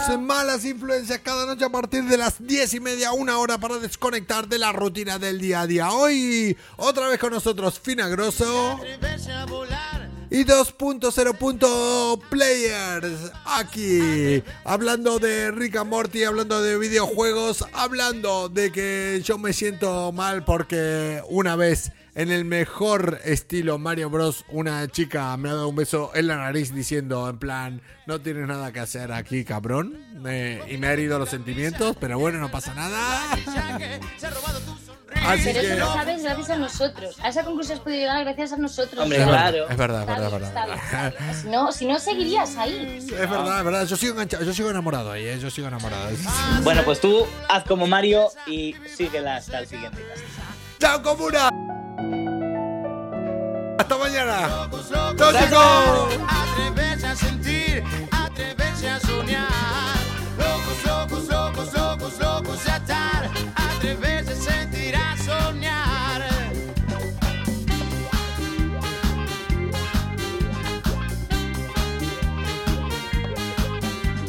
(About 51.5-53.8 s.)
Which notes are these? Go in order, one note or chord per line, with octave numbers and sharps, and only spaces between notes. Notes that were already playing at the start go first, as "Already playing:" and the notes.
Already playing: A2 F#3 G#5
F#5
A2 E3 F#5
F#5
F#5
E5
A5
D5
A2 F#3 E5
C#5
D5
E5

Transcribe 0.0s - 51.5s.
somos malas influencias cada noche a partir de las 10 y media, una hora para desconectar de la rutina del día a día. Hoy, otra vez con nosotros, Finagroso y 2.0 Players. Aquí, hablando de Rick and Morty, hablando de videojuegos, hablando de que yo me siento mal porque una vez. En el mejor estilo Mario Bros, una chica me ha dado un beso en la nariz diciendo en plan, no tienes nada que hacer aquí, cabrón. Me- y me ha herido los sentimientos, pero bueno, no pasa nada. Así Pero que... eso lo sabes gracias a nosotros. A esa conclusión has podido llegar gracias a nosotros. Hombre, verdad, claro. es verdad, es verdad, verdad. bien. Si no, si no seguirías ahí. Es verdad, es verdad. Yo sigo enganchado, yo sigo enamorado ahí, ¿eh? yo sigo enamorado. Bueno, pues tú haz como Mario y síguela hasta el siguiente cast. ¡Chao, comuna!